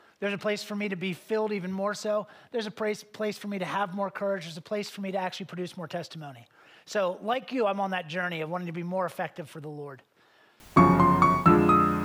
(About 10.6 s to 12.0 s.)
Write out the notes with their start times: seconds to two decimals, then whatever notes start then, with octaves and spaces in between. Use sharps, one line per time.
10.76 G1 F#2 C#3 F3 C#6
11.00 C6
11.22 C#6
11.46 F2 D3 F3 G#3 E6
11.69 D#6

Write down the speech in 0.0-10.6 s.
There's a place for me to be filled even more so. There's a place, place for me to have more courage. There's a place for me to actually produce more testimony. So, like you, I'm on that journey of wanting to be more effective for the Lord.